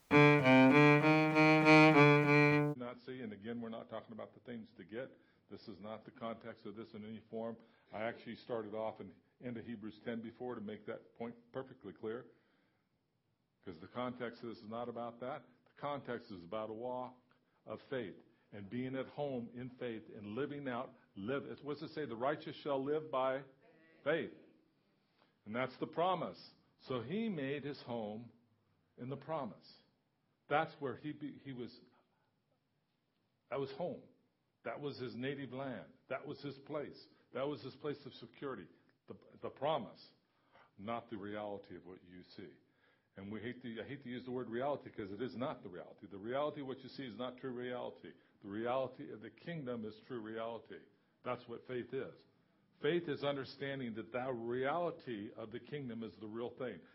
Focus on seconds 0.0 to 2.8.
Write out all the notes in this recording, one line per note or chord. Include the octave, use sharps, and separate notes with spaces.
D3
C3
D3
D#3
D#3
D#3
D3
D3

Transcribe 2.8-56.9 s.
not see. And again, we're not talking about the things to get. This is not the context of this in any form. I actually started off in into Hebrews 10 before to make that point perfectly clear. Because the context of this is not about that. The context is about a walk of faith and being at home in faith and living out. Live. What's it say? The righteous shall live by faith. And that's the promise. So he made his home in the promise. That's where he be, he was. That was home. That was his native land. That was his place. That was his place of security. The, the promise, not the reality of what you see. And we hate to, I hate to use the word reality because it is not the reality. The reality of what you see is not true reality. The reality of the kingdom is true reality. That's what faith is. Faith is understanding that the reality of the kingdom is the real thing.